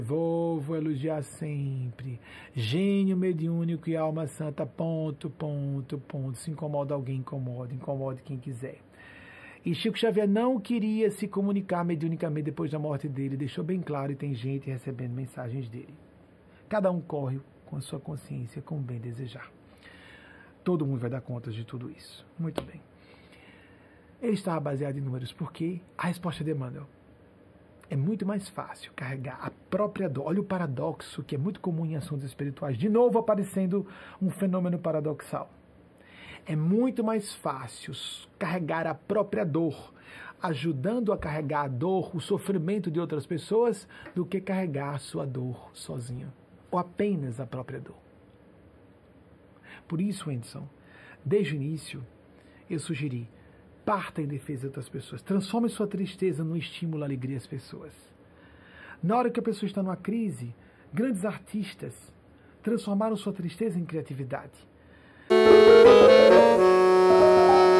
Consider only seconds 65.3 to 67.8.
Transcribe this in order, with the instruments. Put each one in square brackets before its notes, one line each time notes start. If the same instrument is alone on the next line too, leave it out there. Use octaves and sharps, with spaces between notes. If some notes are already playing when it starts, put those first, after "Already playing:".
Already playing: [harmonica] A3 [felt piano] F#4
[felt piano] A4
G#4
A#4
[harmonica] C3 G#3 [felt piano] B4
[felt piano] C5
[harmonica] A3
[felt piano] C#5
[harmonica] F#3 A#3
[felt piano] D5
[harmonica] F#3
[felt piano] E5
D#5
F5
G5
F#5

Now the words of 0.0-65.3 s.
Vou, vou elogiar sempre. Gênio mediúnico e alma santa, ponto, ponto, ponto. Se incomoda alguém, incomoda, incomode quem quiser. E Chico Xavier não queria se comunicar mediunicamente depois da morte dele, deixou bem claro e tem gente recebendo mensagens dele. Cada um corre com a sua consciência, com o bem desejar. Todo mundo vai dar contas de tudo isso. Muito bem. Ele estava baseado em números porque a resposta de Emmanuel é muito mais fácil carregar a própria dor. Olha o paradoxo que é muito comum em assuntos espirituais. De novo aparecendo um fenômeno paradoxal é muito mais fácil carregar a própria dor, ajudando a carregar a dor, o sofrimento de outras pessoas, do que carregar a sua dor sozinho, ou apenas a própria dor. Por isso, Anderson, desde o início, eu sugeri, parta em defesa de outras pessoas, transforme sua tristeza num estímulo à alegria às pessoas. Na hora que a pessoa está numa crise, grandes artistas transformaram sua tristeza em criatividade